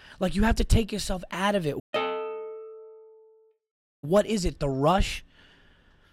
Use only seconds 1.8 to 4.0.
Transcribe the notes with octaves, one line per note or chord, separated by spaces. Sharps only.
A4 D#5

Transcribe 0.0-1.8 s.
Like you have to take yourself out of it.